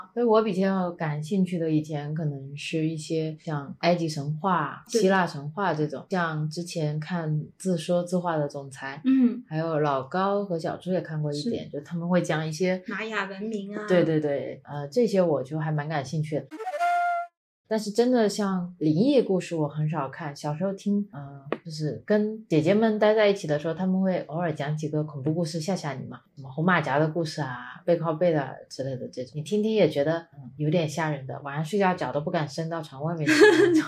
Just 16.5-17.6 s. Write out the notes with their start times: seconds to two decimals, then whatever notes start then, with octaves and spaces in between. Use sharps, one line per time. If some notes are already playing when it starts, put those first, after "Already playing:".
16.51 D#4
16.58 A4
16.65 F#5
16.72 D5
16.79 F5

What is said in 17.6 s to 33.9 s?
但是真的像灵异故事，我很少看。小时候听，呃，就是跟姐姐们待在一起的时候，他们会偶尔讲几个恐怖故事吓吓你嘛，什么红马甲的故事啊、背靠背的之类的这种，你听听也觉得嗯有点吓人的，晚上睡觉脚都不敢伸到床外面去那种。